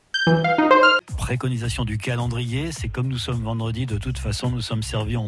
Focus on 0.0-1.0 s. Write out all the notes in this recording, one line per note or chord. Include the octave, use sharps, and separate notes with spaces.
G6
E3
F5
D#4
C5
F6